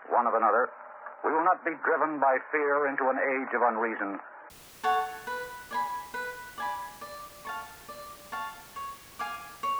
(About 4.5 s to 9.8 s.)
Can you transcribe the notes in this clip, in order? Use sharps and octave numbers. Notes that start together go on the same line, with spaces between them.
A4 C#5 F#5
B4
D5 G#5 B5
B4
D5 G#5 B5
D5
F5 A5 C#6
D5
F5 A5 C#6
C#5
F5 G#5 D6
C#5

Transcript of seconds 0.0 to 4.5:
one of another. We will not be driven by fear into an age of unreason